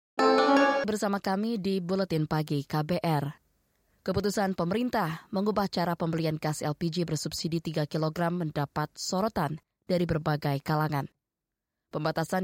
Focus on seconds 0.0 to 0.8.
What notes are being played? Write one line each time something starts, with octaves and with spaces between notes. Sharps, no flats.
C4 A4
D4
C#4
C#5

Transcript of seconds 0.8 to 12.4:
bersama kami di Buletin Pagi KBR. Keputusan pemerintah mengubah cara pembelian gas LPG bersubsidi 3 kg mendapat sorotan dari berbagai kalangan. Pembatasan